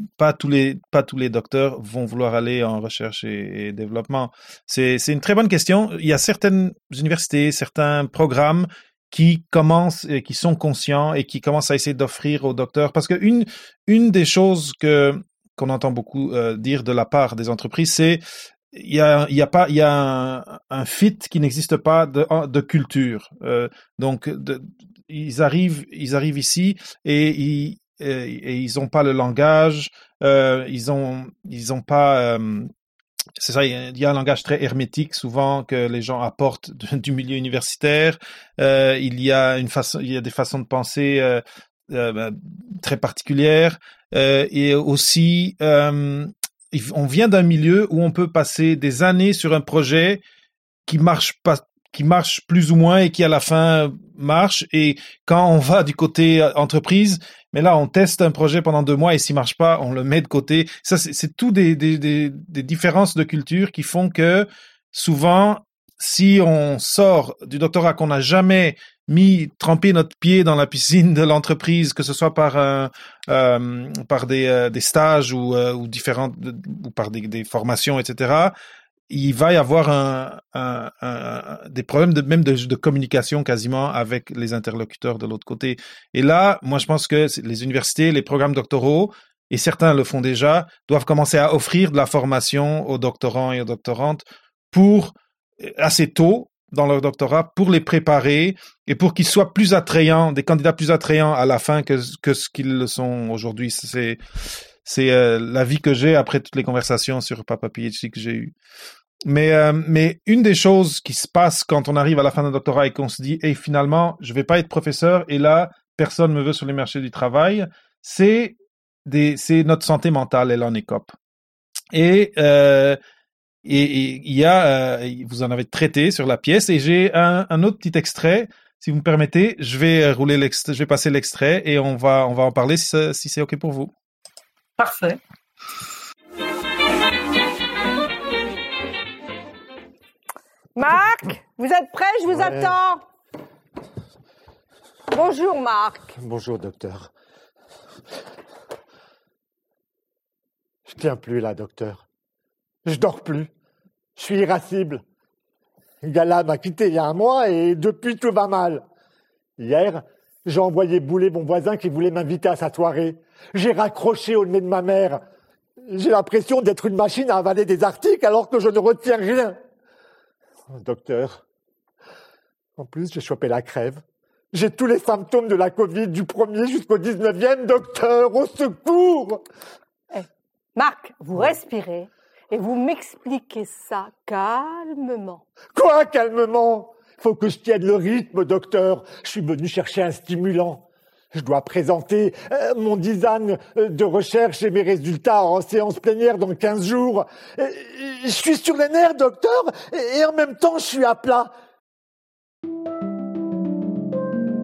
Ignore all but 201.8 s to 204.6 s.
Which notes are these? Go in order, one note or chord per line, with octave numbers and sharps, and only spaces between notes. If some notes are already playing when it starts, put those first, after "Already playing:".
E4
E5
G3
C4
E4
F#3
D4
G#3
C#3
C5
A#3
G#3